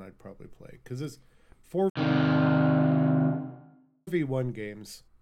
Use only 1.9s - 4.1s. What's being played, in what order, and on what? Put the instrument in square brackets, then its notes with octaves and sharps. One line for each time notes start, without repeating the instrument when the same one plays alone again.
[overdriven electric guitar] C3 D#3